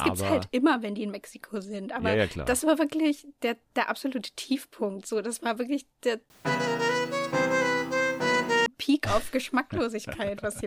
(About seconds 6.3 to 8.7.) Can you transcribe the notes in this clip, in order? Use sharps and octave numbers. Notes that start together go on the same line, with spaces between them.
C#3 E3 G3 B3 E4 B4
B4
A#4
A#4
B4
C#5
E2 C3 E3 G3 C4 C5
C5
B4
C5
D#2 D#3 F#3 B3 E4 B4
A#4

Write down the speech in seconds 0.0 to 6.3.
gibt's Aber- halt immer, wenn die in Mexiko sind. Aber Ja, ja, klar. das war wirklich der, der absolute Tiefpunkt. So, das war wirklich der